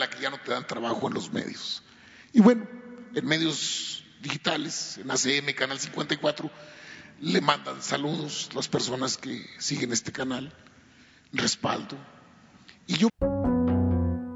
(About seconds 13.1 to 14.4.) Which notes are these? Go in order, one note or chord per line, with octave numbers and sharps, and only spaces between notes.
G2 C#4
F2 B3
F#2
F2